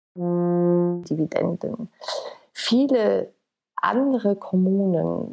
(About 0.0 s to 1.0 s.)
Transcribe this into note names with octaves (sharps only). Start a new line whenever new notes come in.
F3